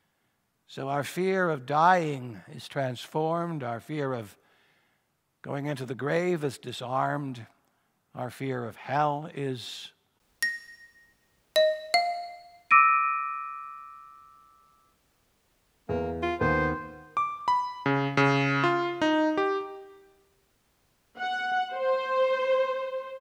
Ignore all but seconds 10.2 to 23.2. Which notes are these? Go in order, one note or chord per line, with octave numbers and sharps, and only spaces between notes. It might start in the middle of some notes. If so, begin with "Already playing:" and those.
A#6
D#5
F5
D6 E6 A#6 D7 D#7
E2 A#3
F4
D#2 B3 C5
D6
B5
C#3
C#3
F4
D#4
G4
F#5
C5